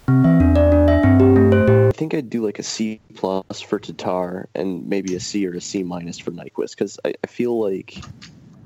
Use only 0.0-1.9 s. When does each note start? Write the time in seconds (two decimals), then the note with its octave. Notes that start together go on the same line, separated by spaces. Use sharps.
0.08 C3 C4
0.24 E3 E5
0.40 E2 D4
0.56 D5
0.72 D4
0.88 E5
1.03 G2 C4
1.20 G4
1.36 A3
1.52 C5
1.67 A2 G4